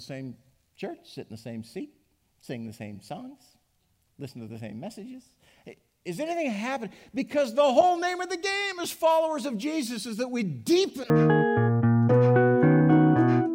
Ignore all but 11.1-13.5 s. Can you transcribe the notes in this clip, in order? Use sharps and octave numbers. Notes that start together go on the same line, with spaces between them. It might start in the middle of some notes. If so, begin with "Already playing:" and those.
Already playing: D#3 A#3
G#4
A#2
A#2
B2 B3
F#4
D#3 C#4
D#4 F#4
B2 E4